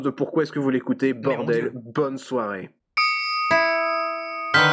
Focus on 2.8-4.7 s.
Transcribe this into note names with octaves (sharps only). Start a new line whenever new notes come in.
D#6 C#7 D7
E4
D3 D#3 B4 F6 G6 B6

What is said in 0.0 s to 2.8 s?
de pourquoi est-ce que vous l'écoutez. Bordel, bonne soirée.